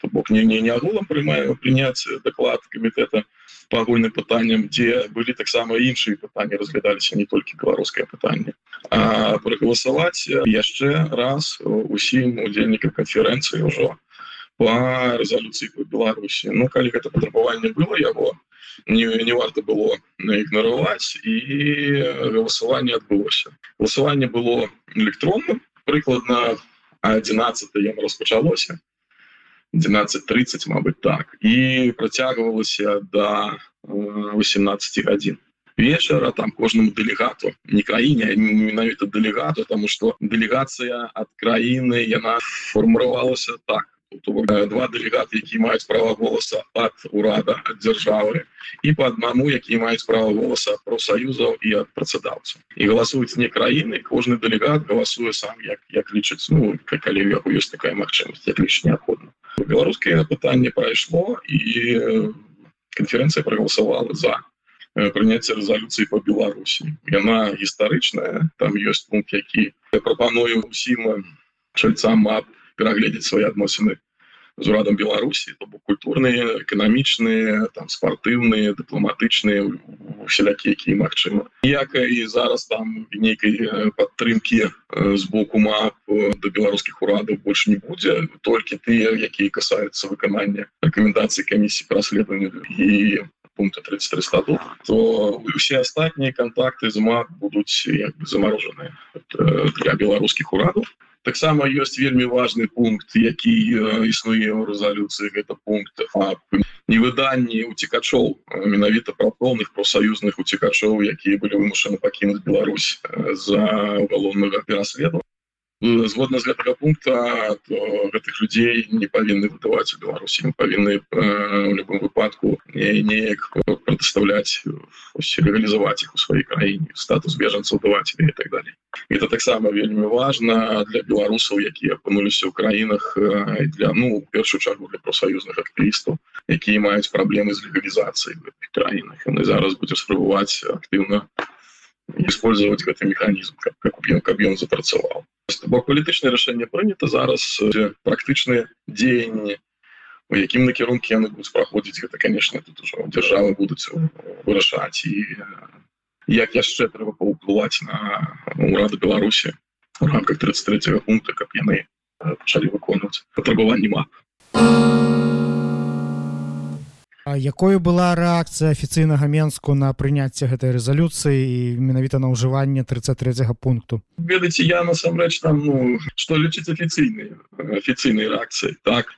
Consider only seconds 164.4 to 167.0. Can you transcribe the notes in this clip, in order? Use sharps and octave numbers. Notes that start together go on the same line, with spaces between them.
D2 C#3 A#3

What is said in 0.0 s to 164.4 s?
То бок не не не агулам прымаю прыняць даклад камітэта по агульным пытанням дзе былі таксама іншыя пытанні разглядаліся не толькі беларускае пытанне прогаласаваць яшчэ раз усім удзельнікам канферэнцыі ўжо по рэзалюцыі по Беларусі Ну калі гэта патрабаванне было яго не, не варта было ігнараваць і галасаванне адбылося галасаванне было электронным прыкладна 11 яно распачалося 12:30 Мабыць так і працягвалася до 18 гадзін вечара там кожнаму дэлегату не краіне менавіта дэлегату тому что дэлегацыя ад краіны яна формировалася так два дэлегаты які маюць права голоса ад урада ад дзяржавы і по аднаму які маюць права голоса профсоюзаў і ад працадаўцаў і галасуюць не краіны кожны дэлегат галасуе сам як як лічыць ну калі яго ёсць такая магчымасць як ліч неабходна беларускае пытанне прайшло і канферэнцыя прагаласавала за прыняцце рэзалюцыі по Беларусі яна гістарычная там ёсць пункт які прапаную усім чальцам мап перагледзець свои адносіны з урадам Беларусі то бок культурныя эканамічныя там спартыўныя дыпламатычныя усялякі якія магчыма ніякай і зараз там нейкай падтрымки з боку мап до беларускіх урадаў больше не будзе толькі тыя якія касаюцца выканання рэкамендацыі камісіі праследавання і пункта 33 статут то усе астатнія контакты з мап будуць як бы замороженыя для беларускіх урадаў таксама ёсць вельмі важный пункт які існуе ў рэзалюцыі гэта пункт невыданні уцікачоў менавіта праполных профсоюзных уцікачоў якія былі вымушаны пакінуць Беларусь за уголовнага пераследу згодна з гэтага пункта гэтых людзей не павінны выдаваць у Беларусі. Павінны в любом выпадку неяк прадастаўляць легалізаваць іх у сваёй краіне статус бежанцаў даваць і так далее это таксама вельмі важна для беларусаў якія апынуліся ў краінах для ну першую чаргу для профсоюзных актывістаў якія маюць праблемы з легалізацыяй краінах. Яны зараз будзе спрабаваць актыўна использовать гэты механізм как ён каб ён запрацаваў бок палітычнае рашэнне прынята зараз практычныя дзеянні у якім накірункі яны будуць праходзіць гэта конечно тут уже дзяржавы будуць вырашаць і як яшчэ трэба паўплываць на урады беларусі в рамках 33 пункта каб яны пачалі выконваць патрабаванні мап